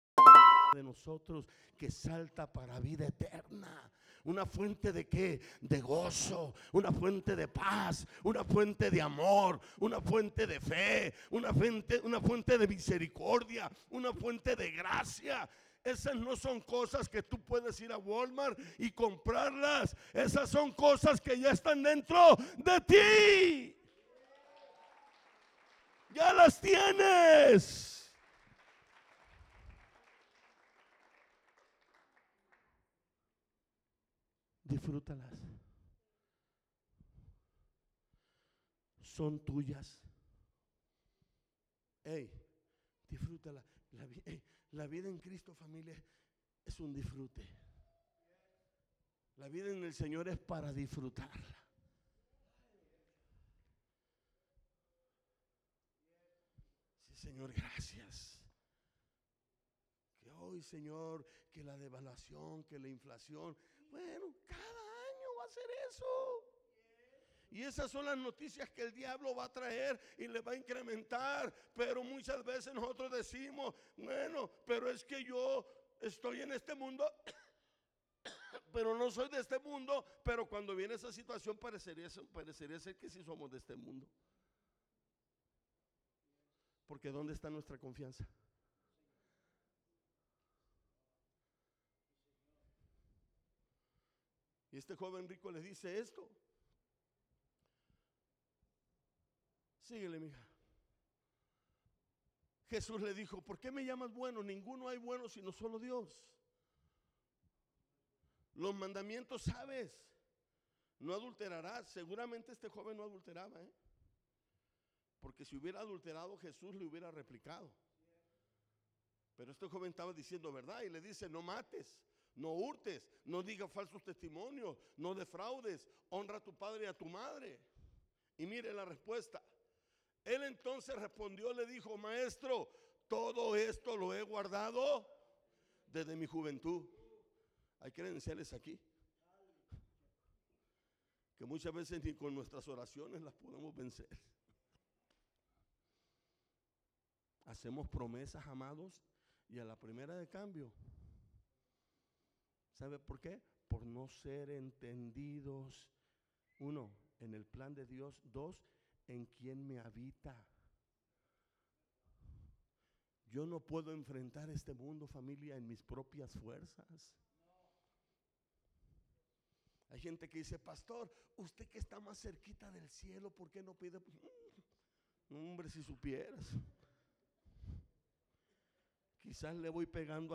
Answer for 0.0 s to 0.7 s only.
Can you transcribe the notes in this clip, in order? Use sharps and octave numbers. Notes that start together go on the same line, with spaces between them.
C6
E6
B5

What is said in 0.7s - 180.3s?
de nosotros que salta para vida eterna. Una fuente de qué? De gozo, una fuente de paz, una fuente de amor, una fuente de fe, una fuente, una fuente de misericordia, una fuente de gracia. Esas no son cosas que tú puedes ir a Walmart y comprarlas. Esas son cosas que ya están dentro de ti. Ya las tienes. Disfrútalas. Son tuyas. Hey, disfrútala. La, vida en Cristo, familia, es un disfrute. La vida en el Señor es para disfrutarla. Sí, Señor, gracias. Que hoy, Señor, que la devaluación, que la inflación, bueno, cada año va a ser eso. Y esas son las noticias que el diablo va a traer y le va a incrementar. Pero muchas veces nosotros decimos, bueno, pero es que yo estoy en este mundo, pero no soy de este mundo. Pero cuando viene esa situación parecería, parecería ser que sí somos de este mundo. Porque ¿dónde está nuestra confianza? Y este joven rico le dice esto. Síguele, mija. Jesús le dijo, ¿por qué me llamas bueno? Ninguno hay bueno sino solo Dios. Los mandamientos sabes. No adulterarás. Seguramente este joven no adulteraba, ¿eh? Porque si hubiera adulterado, Jesús le hubiera replicado. Pero este joven estaba diciendo verdad y le dice, no mates, no hurtes, no digas falsos testimonios, no defraudes, honra a tu padre y a tu madre. Y mire la respuesta. Él entonces respondió, le dijo, maestro, todo esto lo he guardado desde mi juventud. Hay credenciales aquí. Que muchas veces ni con nuestras oraciones las podemos vencer. Hacemos promesas, amados, y a la primera de cambio. ¿Sabe por qué? Por no ser entendidos. Uno, en el plan de Dios. Dos, en quien me habita. Yo no puedo enfrentar este mundo, familia, en mis propias fuerzas. Hay gente que dice, pastor, usted que está más cerquita del cielo, ¿por qué no pide? Mm, hombre, si supieras. Quizás le voy pegando